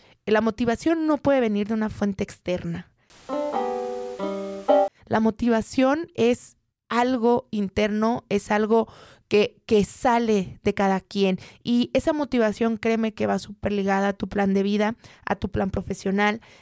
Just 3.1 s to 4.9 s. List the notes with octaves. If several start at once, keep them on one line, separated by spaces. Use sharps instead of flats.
C4 D4
G#3 A#3 B3 G4
G3 D#4
C4 C#4 G4 D5 D#5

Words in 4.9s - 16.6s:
La motivación es algo interno, es algo que, que, sale de cada quien. Y esa motivación, créeme que va súper ligada a tu plan de vida, a tu plan profesional,